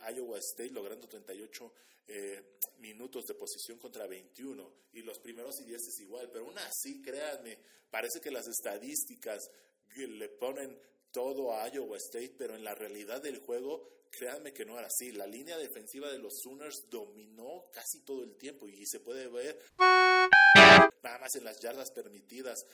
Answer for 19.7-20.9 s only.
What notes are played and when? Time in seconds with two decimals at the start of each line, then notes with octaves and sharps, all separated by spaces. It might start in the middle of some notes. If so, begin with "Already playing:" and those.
19.80 F#4 C#6
20.33 G5 G#5
20.56 F#2 G3 E4 G4 G#4